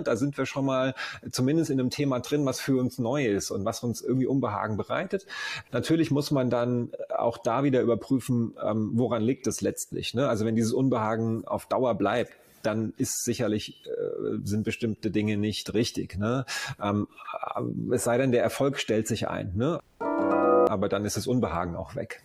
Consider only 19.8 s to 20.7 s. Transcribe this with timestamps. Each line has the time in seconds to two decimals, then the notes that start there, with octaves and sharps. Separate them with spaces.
20.01 D4 E4 A#4
20.18 G2 A#4 C#5
20.30 F4 B4 D#5
20.43 B3